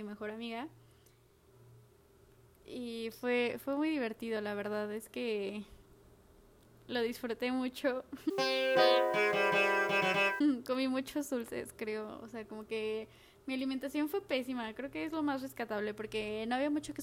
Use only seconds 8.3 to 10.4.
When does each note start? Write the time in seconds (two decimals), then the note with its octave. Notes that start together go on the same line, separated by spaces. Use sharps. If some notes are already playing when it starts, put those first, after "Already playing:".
Already playing: G4
8.38 C4
8.75 B3 F4 G#4 C5 D#5 F#5
9.14 G#3
9.33 G3
9.52 G3
9.89 G3
10.02 F#3
10.14 G3